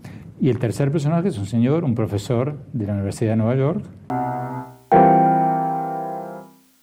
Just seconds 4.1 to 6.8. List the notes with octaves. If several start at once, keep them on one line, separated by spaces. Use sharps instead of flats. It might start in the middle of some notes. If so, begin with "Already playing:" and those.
Already playing: C2 B2 F#5
E3 G3 C4 F4 A#4 G5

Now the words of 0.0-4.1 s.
Y el tercer personaje es un señor, un profesor de la Universidad de Nueva York.